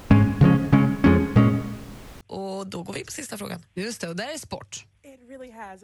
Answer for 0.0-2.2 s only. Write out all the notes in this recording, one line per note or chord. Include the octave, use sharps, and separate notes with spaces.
G#2 G#3 C#4
C#3 F3 G#3 C#4
C#3 G#3 C#4
F2 F3 G#3 C#4
A#2 G#3 C#4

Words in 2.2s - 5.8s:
Och då går vi på sista frågan. Just det, och där är sport. It really has.